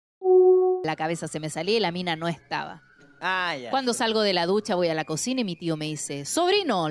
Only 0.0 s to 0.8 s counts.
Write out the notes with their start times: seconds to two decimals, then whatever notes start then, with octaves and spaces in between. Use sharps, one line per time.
0.24 F#4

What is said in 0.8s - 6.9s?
La cabeza se me salía y la mina no estaba. Ah, ya. Cuando salgo de la ducha voy a la cocina y mi tío me dice, sobrino,